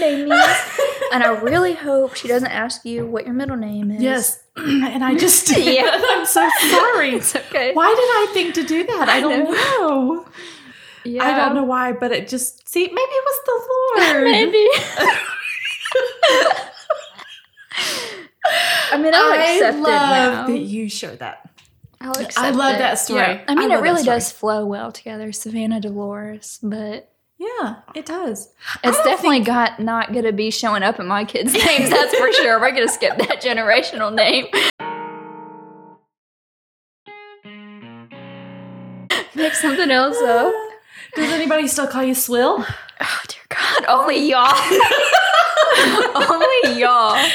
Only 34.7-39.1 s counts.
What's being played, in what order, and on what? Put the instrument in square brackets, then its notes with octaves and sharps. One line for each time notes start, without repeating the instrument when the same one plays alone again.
[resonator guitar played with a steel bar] D#3 F#3 G#3 A3 A4 A#4
[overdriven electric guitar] G#4
G#3
A#2
B1 C#4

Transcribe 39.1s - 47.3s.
make something else up. Does anybody still call you Swill? Oh dear God, only y'all, only y'all.